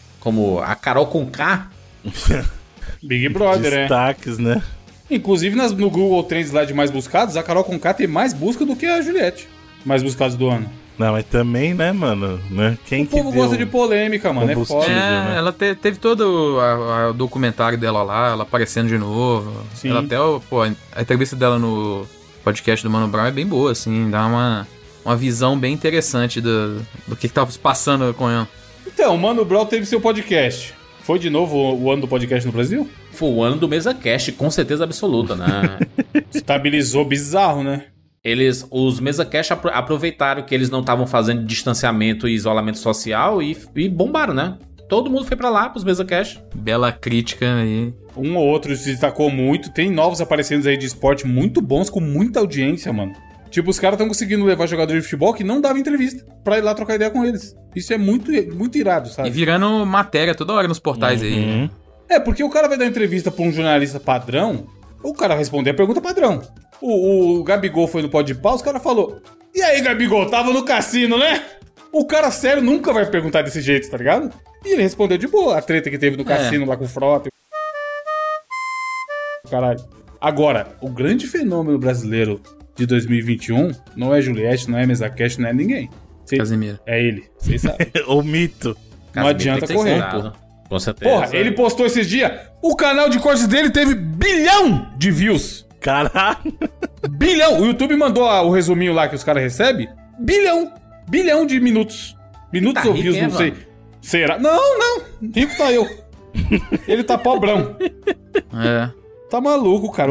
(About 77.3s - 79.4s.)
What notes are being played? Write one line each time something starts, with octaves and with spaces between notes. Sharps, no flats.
D#5
D5
D#5
C6
D5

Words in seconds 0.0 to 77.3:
Como a Carol Conká. Big Brother, é. Destaques, né? Inclusive nas- no Google Trends lá de mais buscados, a Carol Conká tem mais busca do que a Juliette. Mais buscados do ano. Não, mas também, né, mano? Né? Quem O que povo gosta de polêmica, mano. É foda. É, né? ela te- teve todo o documentário dela lá, ela aparecendo de novo. Sim. Ela até, o- pô, a entrevista dela no podcast do Mano Brown é bem boa, assim, dá uma, uma visão bem interessante do, do que, que tava se passando com ela. Então, o Mano Brown teve seu podcast. Foi de novo o, o ano do podcast no Brasil? Foi o ano do Mesa Cast, com certeza absoluta, né? Estabilizou bizarro, né? eles, os Mesa Cast apro- aproveitaram que eles não estavam fazendo distanciamento e isolamento social e, e bombaram, né? Todo mundo foi pra lá, pros Mesa Cast. Bela crítica aí. Um ou outro se destacou muito. Tem novos aparecendo aí de esporte muito bons, com muita audiência, mano. Tipo, os caras estão conseguindo levar jogadores de futebol que não davam entrevista pra ir lá trocar ideia com eles. Isso é muito, muito irado, E sabe? virando matéria toda hora nos portais aí. Uhum. É, porque o cara vai dar entrevista pra um jornalista padrão, o cara vai responder a pergunta padrão. O, o Gabigol foi no pó de pau, os caras falou: E aí, Gabigol, tava no cassino, né? O cara sério nunca vai perguntar desse jeito, tá ligado? E ele respondeu de boa a treta que teve no cassino lá com o Frota